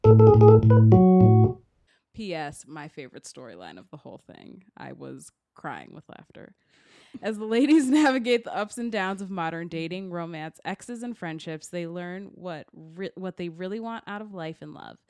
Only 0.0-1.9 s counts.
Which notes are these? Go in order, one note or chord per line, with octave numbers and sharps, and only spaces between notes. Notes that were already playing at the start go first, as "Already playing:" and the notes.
A2 A4
A4
G#4
A2
G#4
A4
A2
B4
F#3 F#4
A2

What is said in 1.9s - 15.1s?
P.S. My favorite storyline of the whole thing. I was crying with laughter. As the ladies navigate the ups and downs of modern dating, romance, exes, and friendships, they learn what re- what they really want out of life and love.